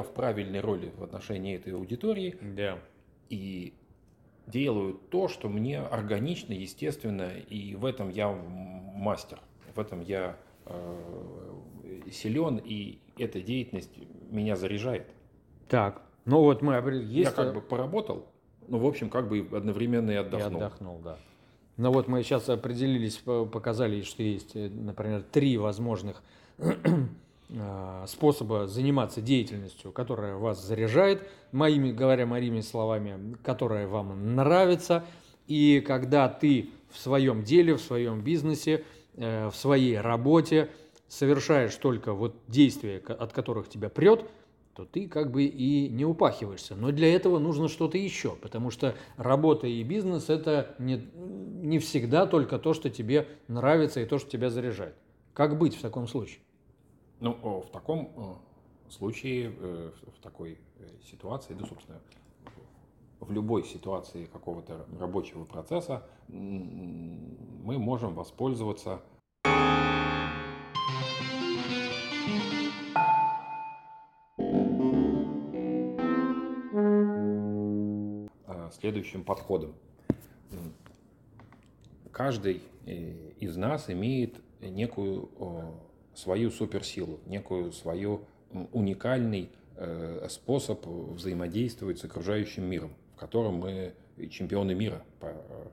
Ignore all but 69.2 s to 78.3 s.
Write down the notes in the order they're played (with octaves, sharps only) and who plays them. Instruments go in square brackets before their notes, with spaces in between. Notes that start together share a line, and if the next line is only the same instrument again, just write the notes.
[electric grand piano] D#2 D3 C4 G#4 C#6 C#7
[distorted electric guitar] C6
C3
C5
C4
F4
B2
B3
D5
D4
G#3
A#4
D4
[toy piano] A5
[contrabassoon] F1
G1
F#1
C3
D2
D3
[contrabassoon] B1 [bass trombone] B3
[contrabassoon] E2 [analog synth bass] C4
[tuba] G#3
G#2